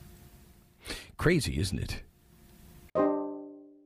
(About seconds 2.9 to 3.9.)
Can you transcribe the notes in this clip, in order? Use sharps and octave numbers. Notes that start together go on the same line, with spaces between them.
D4 G4 C5 D#5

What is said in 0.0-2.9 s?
Crazy, isn't it?